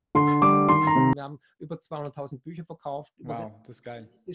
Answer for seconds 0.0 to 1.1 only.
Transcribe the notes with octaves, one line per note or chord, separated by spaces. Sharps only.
D3 C6
G3 D6
D#3 C6
A#5
C3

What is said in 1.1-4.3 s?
Wir haben über 200.000 Bücher verkauft. Wow, das geil.